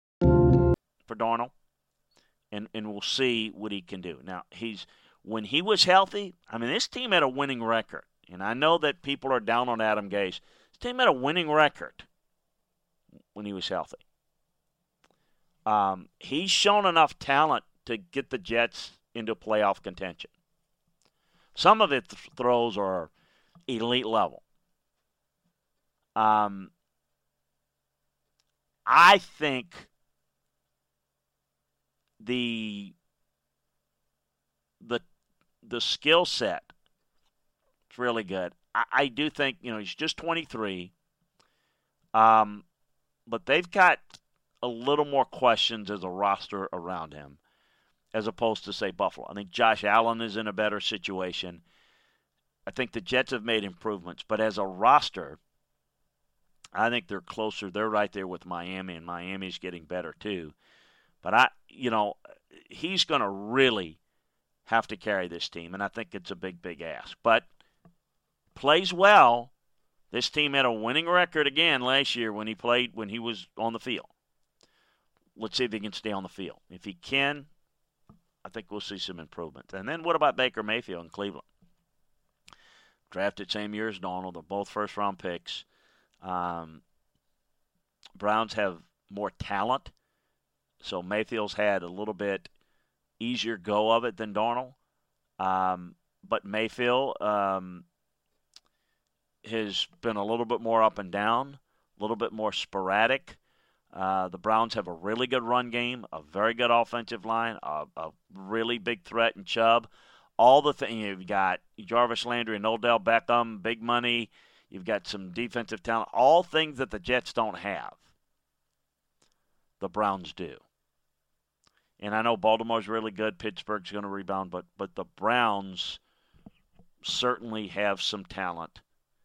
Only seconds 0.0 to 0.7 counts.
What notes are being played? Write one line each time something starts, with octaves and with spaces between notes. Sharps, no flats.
D2 C3 F3
C3 F3